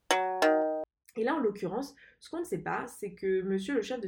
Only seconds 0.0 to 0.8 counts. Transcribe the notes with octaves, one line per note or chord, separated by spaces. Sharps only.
F#3
D#3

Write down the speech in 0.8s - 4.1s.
Et là, en l'occurrence, ce qu'on ne sait pas, c'est que monsieur le chef de